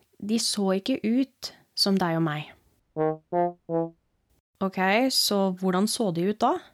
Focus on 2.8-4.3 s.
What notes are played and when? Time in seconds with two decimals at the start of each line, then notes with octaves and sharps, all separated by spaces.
2.97 D#3
3.33 F3
3.70 E3